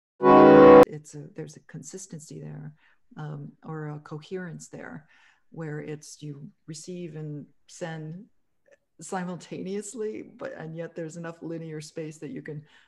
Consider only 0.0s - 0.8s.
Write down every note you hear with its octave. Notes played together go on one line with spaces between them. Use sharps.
D#3 G#3 C#4 F#4 B4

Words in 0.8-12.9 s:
it's a there's a consistency there um, or a coherence there where it's you receive and send simultaneously but and yet there's enough linear space that you can